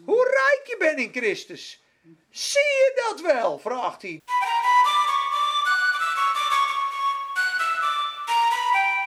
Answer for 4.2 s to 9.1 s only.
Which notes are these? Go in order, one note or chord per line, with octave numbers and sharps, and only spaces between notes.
B5
G5
A#5
B5
D6
C#6
D6
F#6
D6
E6
C#6
D6
C#6
C#6
C#6
F#6
E6
D6
A#5
B5
G5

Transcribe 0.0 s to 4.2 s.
Hoe rijk je bent in Christus. Zie je dat wel? vraagt hij.